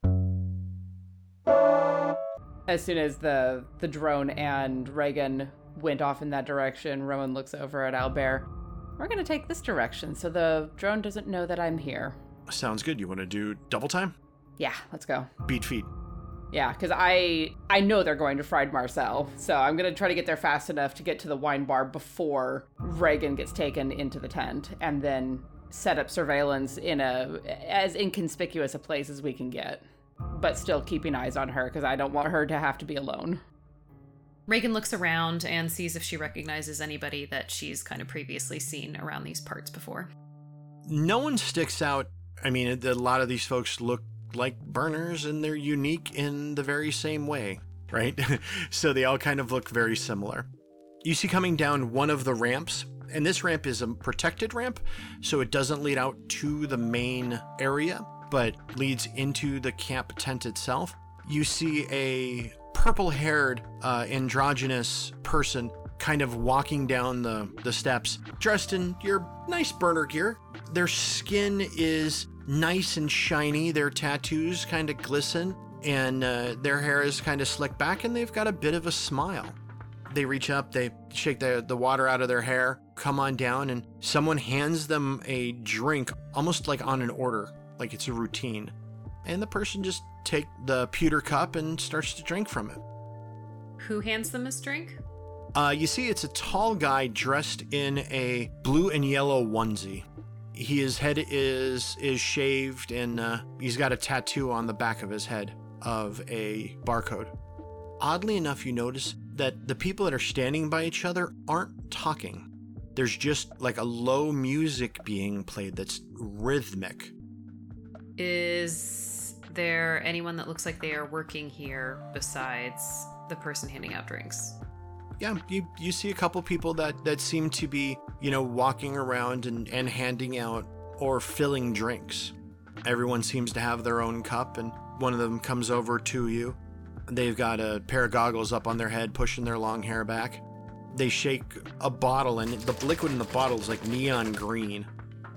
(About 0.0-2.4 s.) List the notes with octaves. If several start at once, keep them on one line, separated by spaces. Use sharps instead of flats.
F#2
E3 D4 C#5 E5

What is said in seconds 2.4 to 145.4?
as soon as the the drone and Reagan went off in that direction, Rowan looks over at Albert. We're gonna take this direction so the drone doesn't know that I'm here. Sounds good. You want to do double time? Yeah, let's go. Beat feet. Yeah, because I I know they're going to Fried Marcel, so I'm gonna try to get there fast enough to get to the wine bar before Reagan gets taken into the tent, and then set up surveillance in a as inconspicuous a place as we can get, but still keeping eyes on her because I don't want her to have to be alone. Reagan looks around and sees if she recognizes anybody that she's kind of previously seen around these parts before. No one sticks out. I mean, a lot of these folks look like burners and they're unique in the very same way, right? so they all kind of look very similar. You see coming down one of the ramps, and this ramp is a protected ramp, so it doesn't lead out to the main area, but leads into the camp tent itself. You see a purple haired, uh, androgynous person kind of walking down the, the steps, dressed in your nice burner gear. Their skin is nice and shiny. Their tattoos kind of glisten, and uh, their hair is kind of slicked back, and they've got a bit of a smile. They reach up, they shake the, the water out of their hair, come on down, and someone hands them a drink, almost like on an order, like it's a routine. And the person just take the pewter cup and starts to drink from it. Who hands them this drink? Uh, you see, it's a tall guy dressed in a blue and yellow onesie. He, his head is is shaved, and uh, he's got a tattoo on the back of his head of a barcode. Oddly enough, you notice that the people that are standing by each other aren't talking. There's just like a low music being played that's rhythmic. Is there anyone that looks like they are working here besides the person handing out drinks? yeah, you you see a couple people that that seem to be, you know, walking around and and handing out or filling drinks. Everyone seems to have their own cup and one of them comes over to you. They've got a pair of goggles up on their head pushing their long hair back. They shake a bottle and the liquid in the bottle is like neon green.